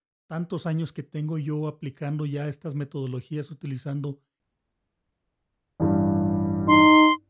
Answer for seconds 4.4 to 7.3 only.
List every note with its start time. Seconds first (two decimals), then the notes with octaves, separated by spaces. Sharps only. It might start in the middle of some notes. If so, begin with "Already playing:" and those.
5.80 A1 G2 G3
6.68 D#4 C6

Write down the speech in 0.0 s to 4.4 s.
tantos años que tengo yo aplicando ya estas metodologías, utilizando